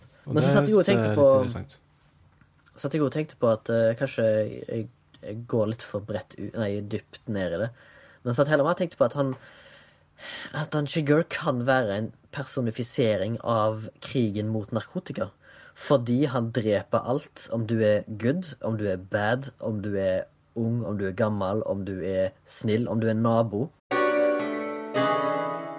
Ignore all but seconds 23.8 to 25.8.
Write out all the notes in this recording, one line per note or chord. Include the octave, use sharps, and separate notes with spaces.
A#3 D4 F#4 G4 B4 C#5
A3
D3 E3 C#4 G#4 B4 D#5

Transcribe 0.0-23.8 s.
Men så satt jeg og tenkte på satt jeg og tenkte på at uh, kanskje jeg, jeg går litt for bredt ut, nei, dypt ned i det. Men satt heller og tenkte på at han at han Shigur kan være en personifisering av krigen mot narkotika. Fordi han dreper alt. Om du er good, om du er bad, om du er ung, om du er gammel, om du er snill, om du er nabo.